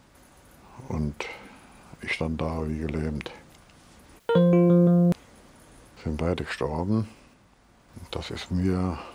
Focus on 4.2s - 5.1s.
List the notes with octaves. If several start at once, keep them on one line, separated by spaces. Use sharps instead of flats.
A#4
F3 C5
F4
F3
F3